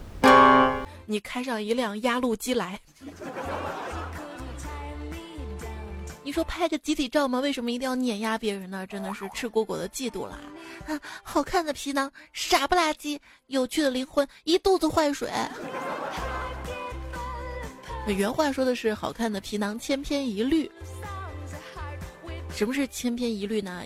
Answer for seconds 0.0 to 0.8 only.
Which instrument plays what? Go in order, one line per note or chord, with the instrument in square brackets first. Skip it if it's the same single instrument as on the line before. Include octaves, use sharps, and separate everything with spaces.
[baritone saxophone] C3 [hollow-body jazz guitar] C4 [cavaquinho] G#4 D5 C#6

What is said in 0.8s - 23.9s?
你开上一辆压路机来，你说拍个集体照吗？为什么一定要碾压别人呢？真的是赤果果的嫉妒啦！啊，好看的皮囊，傻不拉几；有趣的灵魂，一肚子坏水。原话说的是好看的皮囊千篇一律。什么是千篇一律呢？